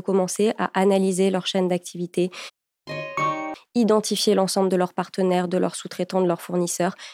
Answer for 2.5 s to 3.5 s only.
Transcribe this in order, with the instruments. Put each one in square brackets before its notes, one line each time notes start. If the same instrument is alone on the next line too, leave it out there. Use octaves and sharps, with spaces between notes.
[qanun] C#5 D#5 C6
[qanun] G3 D#4 G5 [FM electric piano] C#6